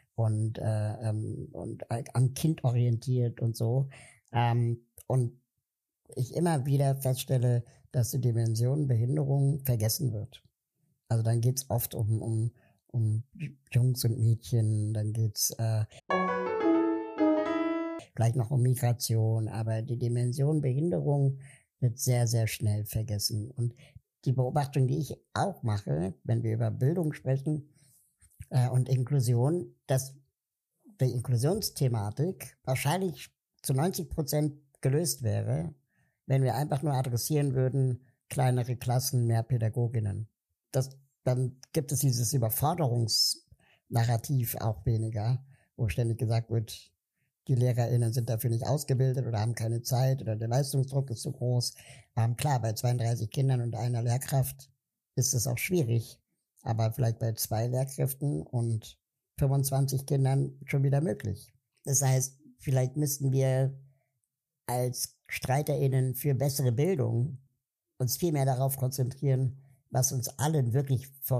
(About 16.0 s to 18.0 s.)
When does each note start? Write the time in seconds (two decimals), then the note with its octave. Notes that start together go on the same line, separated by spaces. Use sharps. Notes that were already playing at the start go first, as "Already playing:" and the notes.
16.10 F#3 C#5
16.28 B4
16.46 A4
16.60 E4 G#4
16.74 A4
17.18 D#4 G#4
17.37 D#4
17.46 E4